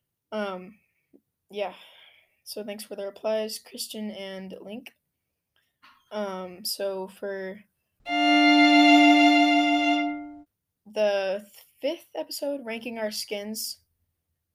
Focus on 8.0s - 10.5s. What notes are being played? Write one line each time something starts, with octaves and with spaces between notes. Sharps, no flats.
D4 F5